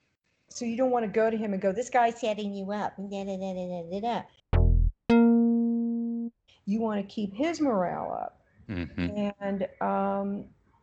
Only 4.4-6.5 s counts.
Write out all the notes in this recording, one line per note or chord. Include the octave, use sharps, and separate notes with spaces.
E1
A#3